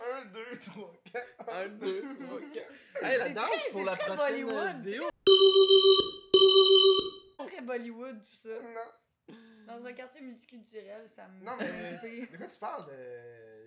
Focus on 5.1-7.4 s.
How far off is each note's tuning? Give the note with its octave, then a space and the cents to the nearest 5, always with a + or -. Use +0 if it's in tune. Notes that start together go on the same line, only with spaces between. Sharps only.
G4 -30
G4 -35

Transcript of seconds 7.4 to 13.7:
très très Bollywood tout ça. Non. Dans un quartier multiculturel, ça me Non, mais. De quoi tu parles de...